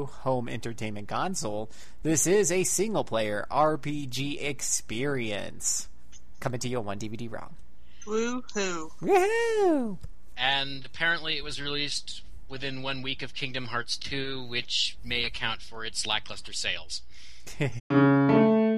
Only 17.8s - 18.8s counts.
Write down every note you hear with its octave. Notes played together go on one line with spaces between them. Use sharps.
C#3
A3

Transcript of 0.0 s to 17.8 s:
home entertainment console. This is a single player RPG experience. Coming to you on one DVD ROM. Woohoo! Woohoo! And apparently it was released within one week of Kingdom Hearts 2, which may account for its lackluster sales.